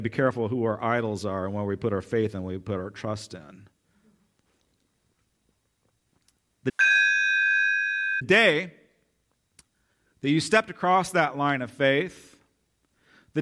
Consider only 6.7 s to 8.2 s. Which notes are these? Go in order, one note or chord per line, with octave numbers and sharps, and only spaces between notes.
G6 G#6 D#7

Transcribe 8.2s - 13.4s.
day that you stepped across that line of faith, the